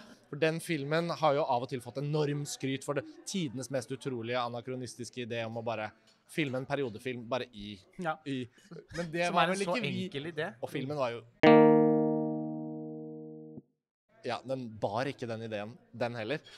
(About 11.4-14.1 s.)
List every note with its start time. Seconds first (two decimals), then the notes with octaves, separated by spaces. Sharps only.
11.43 D#3 A#3